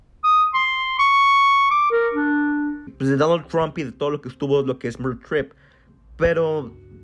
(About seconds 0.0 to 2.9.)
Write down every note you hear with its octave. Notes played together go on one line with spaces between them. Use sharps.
D#6
C6
C#6
D6
A#4
D4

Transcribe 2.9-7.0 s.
Pues, de Donald Trump y de todo lo que estuvo lo que es Meryl Streep. Pero